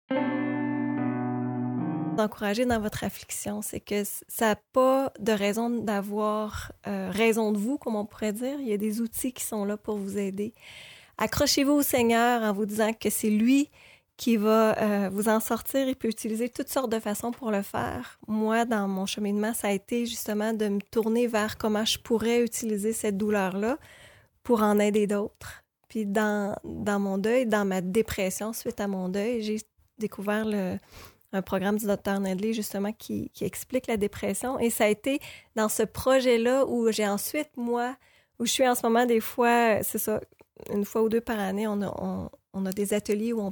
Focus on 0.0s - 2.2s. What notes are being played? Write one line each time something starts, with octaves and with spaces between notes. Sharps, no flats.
C4
B2 D4
B2
F2 D#3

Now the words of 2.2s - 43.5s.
encourager dans votre affliction. C'est que ça n'a pas de raison d'avoir euh, raison de vous, comme on pourrait dire. Il y a des outils qui sont là pour vous aider. Accrochez-vous au Seigneur en vous disant que c'est lui qui va euh, vous en sortir. Il peut utiliser toutes sortes de façons pour le faire. Moi, dans mon cheminement, ça a été justement de me tourner vers comment je pourrais utiliser cette douleur-là pour en aider d'autres. Puis dans, dans mon deuil, dans ma dépression suite à mon deuil, j'ai découvert le, un programme du docteur Nedley justement qui, qui explique la dépression. Et ça a été dans ce projet-là où j'ai ensuite, moi, où je suis en ce moment des fois, c'est ça, une fois ou deux par année, on a, on, on a des ateliers où on